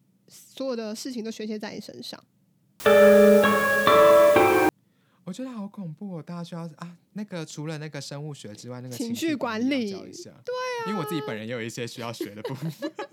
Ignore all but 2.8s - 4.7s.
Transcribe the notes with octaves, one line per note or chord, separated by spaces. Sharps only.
G#3 A4 D5
C#5 C#6
E4 A4 D5 C#6 D6
D#4 F#4 A4 C5 G5